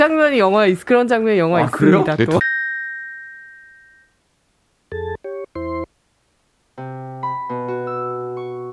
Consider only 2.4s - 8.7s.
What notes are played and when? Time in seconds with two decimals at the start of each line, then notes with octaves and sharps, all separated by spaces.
2.41 G6 A#6
4.92 F2 G#4 A4 A5
5.24 G4 C#5
5.55 E2 E4 C5 C6
6.78 C3
7.23 B5
7.49 B2
7.68 F#4
7.87 E6
8.37 C#6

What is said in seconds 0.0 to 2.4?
장면이 영화에 있, 그런 장면이 영화에 아, 그래요? 있습니다. 근데 또.